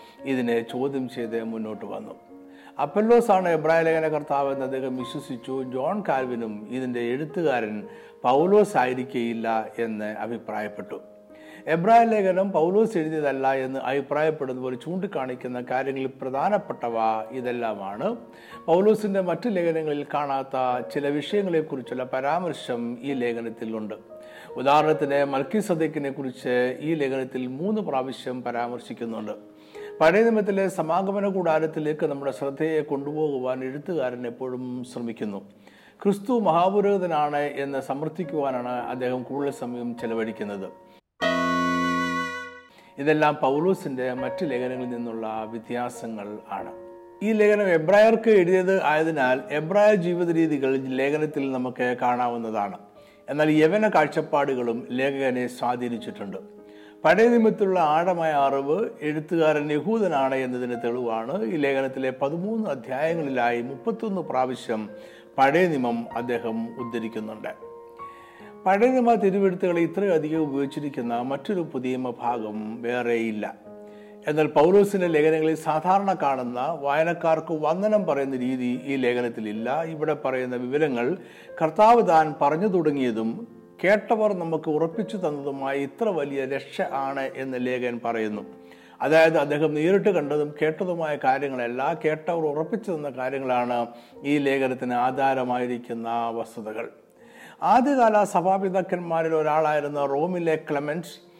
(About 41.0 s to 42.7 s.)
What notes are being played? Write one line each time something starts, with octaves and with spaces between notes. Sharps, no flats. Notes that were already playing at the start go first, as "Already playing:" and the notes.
F2 B4 D#5 E5 C#6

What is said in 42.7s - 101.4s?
ഇതെല്ലാം പൗലോസിന്റെ മറ്റ് ലേഖനങ്ങളിൽ നിന്നുള്ള വ്യത്യാസങ്ങൾ ആണ്. ഈ ലേഖനം എബ്രായർക്ക് എഴുതിയത് ആയതിനാൽ എബ്രായ ജീവിത രീതികൾ ലേഖനത്തിൽ നമുക്ക് കാണാവുന്നതാണ്. എന്നാൽ യവന കാഴ്ചപ്പാടുകളും ലേഖകനെ സ്വാധീനിച്ചിട്ടുണ്ട്. പഴയ നിമിത്തുള്ള ആഴമായ അറിവ് എഴുത്തുകാരൻ യഹൂദനാണ് എന്നതിന് തെളിവാണ് ഈ ലേഖനത്തിലെ പതിമൂന്ന് അധ്യായങ്ങളിലായി മുപ്പത്തൊന്ന് പ്രാവശ്യം പഴയ നിയമം അദ്ദേഹം ഉദ്ധരിക്കുന്നുണ്ട്. പഴയ നിയമ തിരുവെഴുത്തുകളെ ഇത്രയധികം ഉപയോഗിച്ചിരിക്കുന്ന മറ്റൊരു പുതിയ ഭാഗം വേറെയില്ല. എന്നാൽ പൗലോസിന്റെ ലേഖനങ്ങളിൽ സാധാരണ കാണുന്ന വായനക്കാർക്ക് വന്ദനം പറയുന്ന രീതി ഈ ലേഖനത്തിലില്ല. ഇവിടെ പറയുന്ന വിവരങ്ങൾ കർത്താവ് താൻ പറഞ്ഞു തുടങ്ങിയതും കേട്ടവർ നമുക്ക് ഉറപ്പിച്ചു തന്നതുമായ ഇത്ര വലിയ രക്ഷ ആണ് എന്ന് ലേഖൻ പറയുന്നു. അതായത് അദ്ദേഹം നേരിട്ട് കണ്ടതും കേട്ടതുമായ കാര്യങ്ങളല്ല കേട്ടവർ ഉറപ്പിച്ചു തന്ന കാര്യങ്ങളാണ് ഈ ലേഖനത്തിന് ആധാരമായിരിക്കുന്ന വസ്തുതകൾ. ആദ്യകാല സഭാപിതാക്കന്മാരിൽ ഒരാളായിരുന്ന റോമിലെ ക്ലെമൻസ്